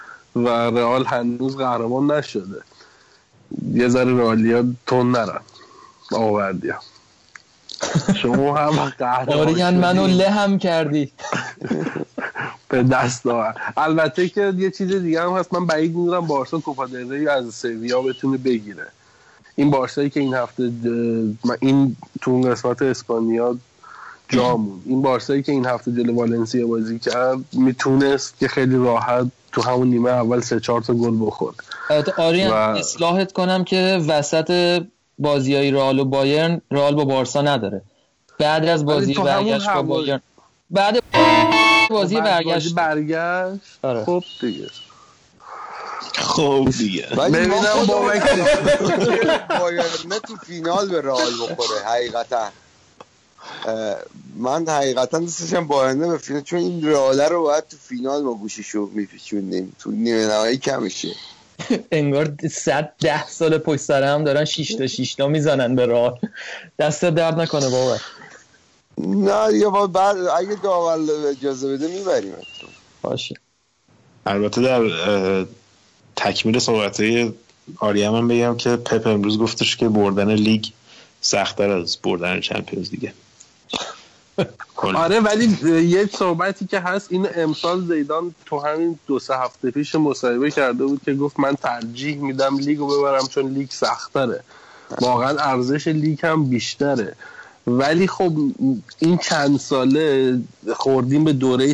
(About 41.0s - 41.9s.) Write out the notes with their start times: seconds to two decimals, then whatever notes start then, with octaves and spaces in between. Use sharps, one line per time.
41.14 A#2 D#4 E4 C5 B5
41.52 A4 C#6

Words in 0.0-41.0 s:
و رئال هنوز قهرمان نشده. یه ذره رئالیا تون نرن. آوردی شما هم قهرمان منو. له هم کردی. به دست آور. البته که یه چیز دیگه هم هست. من بعید می‌دونم بارسا کوپا دل ری از سویا بتونه بگیره. این بارسایی که این هفته این تو اون قسمت اسپانیا جا موند این بارسایی که این هفته جلو والنسیا بازی کرد می‌تونست که خیلی راحت تو همون نیمه اول سه چهار تا گل البته آریان و- اصلاحت کنم که وسط بازی های رئال و بایرن رئال با بارسا نداره. بعد از بازی برگشت با بایرن. بعد